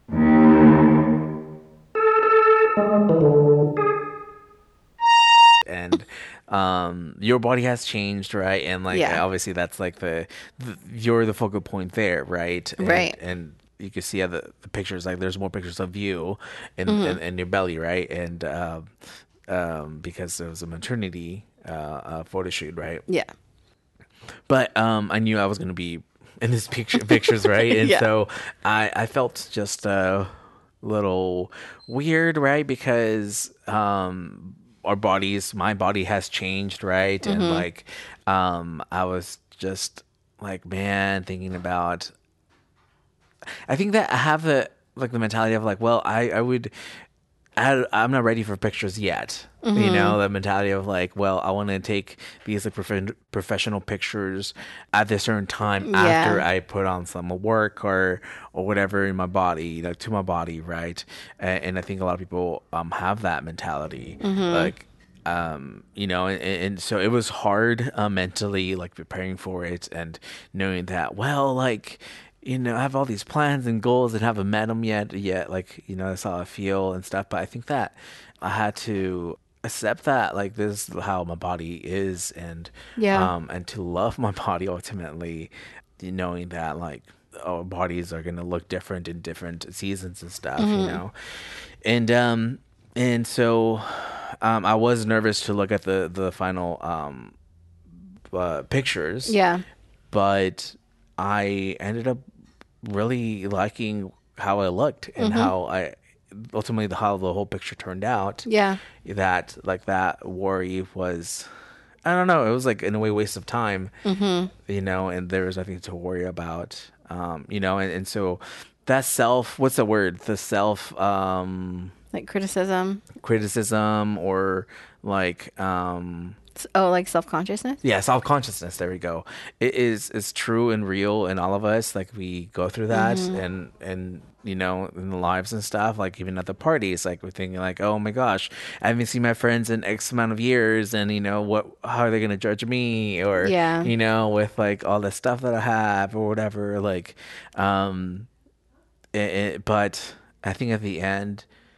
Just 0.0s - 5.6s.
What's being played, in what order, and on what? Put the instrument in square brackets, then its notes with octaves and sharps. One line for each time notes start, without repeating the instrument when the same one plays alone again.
[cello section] D#2
[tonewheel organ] A4
A4
G#3
E3
D3
G#4
[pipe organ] A#5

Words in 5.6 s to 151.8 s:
And um, your body has changed, right? And like Yeah. obviously that's like the, the you're the focal point there, right? And, Right. And you can see the, the pictures like there's more pictures of you in Mm-hmm. in your belly, right? And um, um, because there was a maternity uh, uh, photo shoot, right? Yeah. but um, I knew I was going to be in this picture pictures, right? And Yeah. so I I felt just a little weird, right? Because um, our bodies, my body has changed, right? And like um, I was just like, man, thinking about. I think that I have the like the mentality of like, well, I I would. I, I'm not ready for pictures yet. You know, the mentality of like, well, I want to take these like prof- professional pictures at this certain time after I put on some work or or whatever in my body, know, to my body, right? And, and I think a lot of people um have that mentality, like um you know and, and so it was hard uh, mentally like preparing for it and knowing that well like you know, I have all these plans and goals and haven't met them yet. Yet, like you know, that's how I feel and stuff. But I think that I had to accept that, like this is how my body is, and Yeah. um, and to love my body ultimately, knowing that like our bodies are gonna look different in different seasons and stuff, you know, and um, and so um, I was nervous to look at the the final um, uh, pictures, Yeah. but I ended up really liking how I looked and how I ultimately the how the whole picture turned out. Yeah. That like that worry was I don't know, it was like in a way waste of time. Mm-hmm. You know, and there was nothing to worry about. Um, you know, and, and so that self what's the word? The self um Like criticism. criticism or like um Oh, like self consciousness? yeah self consciousness there we go. It is is true and real in all of us. Like we go through that and and you know in the lives and stuff like even at the parties like we're thinking like oh my gosh i haven't seen my friends in x amount of years and you know what how are they going to judge me? Or Yeah. you know with like all the stuff that i have or whatever like um it, it, but i think at the end